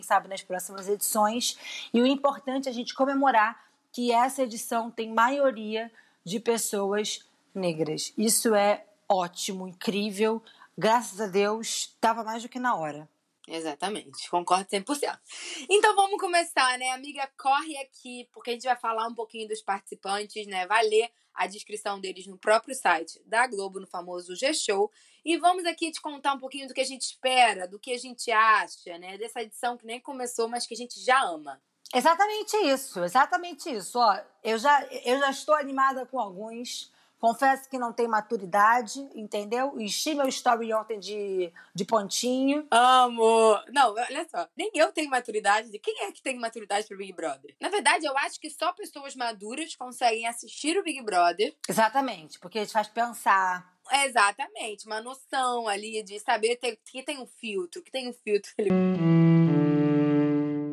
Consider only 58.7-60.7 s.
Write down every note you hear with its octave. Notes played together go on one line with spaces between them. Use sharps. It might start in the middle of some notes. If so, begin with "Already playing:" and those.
Already playing: F#3
E3
D3